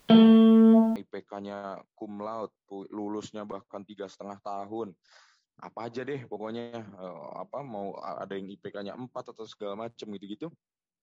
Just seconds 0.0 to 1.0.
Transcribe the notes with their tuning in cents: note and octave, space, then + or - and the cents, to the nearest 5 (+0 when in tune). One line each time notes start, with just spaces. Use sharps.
A3 +30